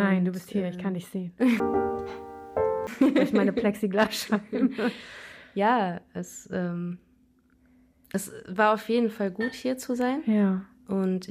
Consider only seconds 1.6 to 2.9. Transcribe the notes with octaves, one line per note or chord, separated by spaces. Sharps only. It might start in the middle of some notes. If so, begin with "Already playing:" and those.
Already playing: A#3 D4 G4 A#4
G4 A#4
A4 C5